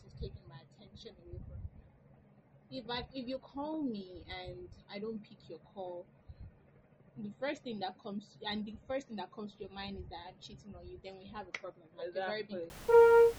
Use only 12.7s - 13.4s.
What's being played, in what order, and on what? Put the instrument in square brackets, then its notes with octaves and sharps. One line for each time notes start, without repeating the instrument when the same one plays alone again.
[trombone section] A#4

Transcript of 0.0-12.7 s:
is taking my attention away from me. If I if you call me and I don't pick your call, the first thing that comes and the first thing that comes to your mind is that I'm cheating on you, then we have a problem, like a very big